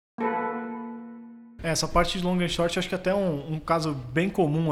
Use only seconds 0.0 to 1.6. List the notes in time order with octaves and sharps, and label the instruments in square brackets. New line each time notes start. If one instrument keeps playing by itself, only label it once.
[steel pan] A#3 A4 B4